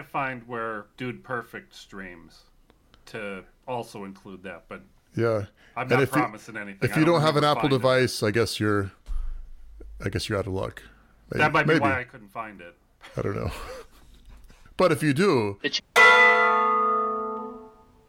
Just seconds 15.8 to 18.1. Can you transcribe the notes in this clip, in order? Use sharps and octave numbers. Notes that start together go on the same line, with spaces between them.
A3 B3 F5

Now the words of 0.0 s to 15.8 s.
find where Dude Perfect streams to also include that, but Yeah. I'm And not if you- promising anything. If I you don't have an Apple finding it. device, I guess you're I guess you're out of luck. Maybe- that might be maybe. why I couldn't find it. I don't know. but if you do, it